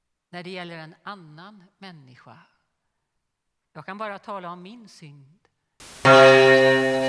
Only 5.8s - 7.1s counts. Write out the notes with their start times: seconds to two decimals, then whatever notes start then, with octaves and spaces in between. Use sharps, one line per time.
6.05 C3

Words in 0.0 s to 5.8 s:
när det gäller en annan människa. Jag kan bara tala om min synd,